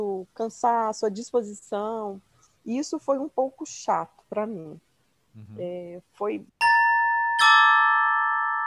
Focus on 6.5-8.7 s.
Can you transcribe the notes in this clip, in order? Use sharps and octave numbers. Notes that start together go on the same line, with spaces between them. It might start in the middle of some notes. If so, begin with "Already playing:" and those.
A#5 A6
A5 D6 E6 G#6 A6 G7